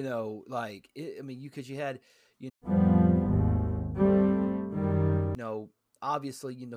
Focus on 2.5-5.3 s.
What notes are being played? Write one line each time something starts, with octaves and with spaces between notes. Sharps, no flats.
F2 A2 F3 G3 B3
G#1 D#2 G#2
G3 A3 C4
F#2 D#3 G3